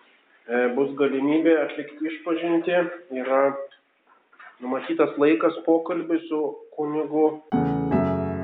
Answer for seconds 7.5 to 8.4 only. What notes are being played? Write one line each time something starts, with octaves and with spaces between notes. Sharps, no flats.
E2 C#3 A3 F#5
F#2 C#3 F#3 A3 E5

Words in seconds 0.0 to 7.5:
e, bus galimybė atlikti išpažinti, yra numatytas laikas pokalbį su kunigu